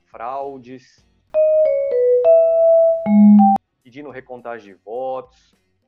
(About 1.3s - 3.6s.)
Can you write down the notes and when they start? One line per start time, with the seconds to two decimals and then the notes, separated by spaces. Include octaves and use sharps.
1.34 D#5
1.65 C#5
1.91 B4
2.25 E5
3.06 G#3
3.39 G5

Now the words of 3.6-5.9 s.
pedindo recontagem de votos,